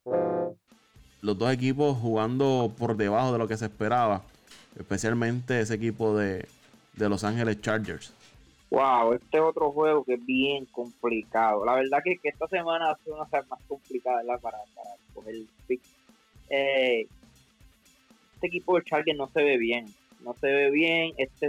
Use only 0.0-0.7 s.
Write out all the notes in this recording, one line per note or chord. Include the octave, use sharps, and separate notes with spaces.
G#2 B2 F3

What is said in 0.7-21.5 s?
Los dos equipos jugando por debajo de lo que se esperaba. Especialmente ese equipo de, de Los Ángeles Chargers. Wow, este es otro juego que es bien complicado. La verdad que, que esta semana ha sido una semana más complicada para, para coger el pick. Eh, este equipo de Chargers no se ve bien. No se ve bien. Este